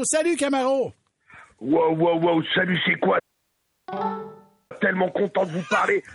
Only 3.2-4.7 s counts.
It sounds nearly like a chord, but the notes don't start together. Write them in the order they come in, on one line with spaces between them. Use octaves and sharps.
F#4 G3 G#4 A4